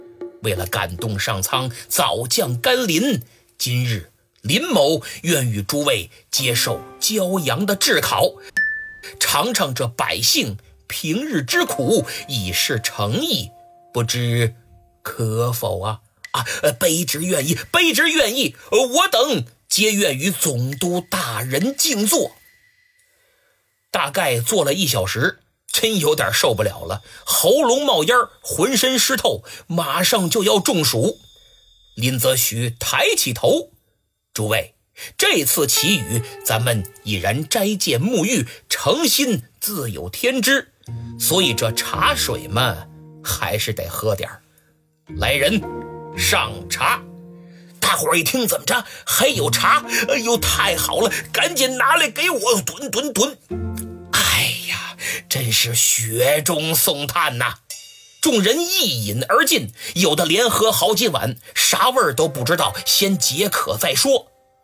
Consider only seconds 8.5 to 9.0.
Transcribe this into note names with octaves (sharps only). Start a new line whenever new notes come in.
A6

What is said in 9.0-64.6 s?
尝尝这百姓。”平日之苦，以示诚意，不知可否啊？啊，卑职愿意，卑职愿意。呃我等皆愿与总督大人静坐。大概坐了一小时，真有点受不了了，喉咙冒烟，浑身湿透，马上就要中暑。林则徐抬起头，诸位，这次祈雨，咱们已然斋戒沐浴，诚心自有天知。所以这茶水嘛，还是得喝点来人，上茶！大伙儿一听，怎么着？还有茶？哎呦，太好了！赶紧拿来给我吨吨吨！真是雪中送炭呐！众人一饮而尽，有的连喝好几碗，啥味儿都不知道，先解渴再说。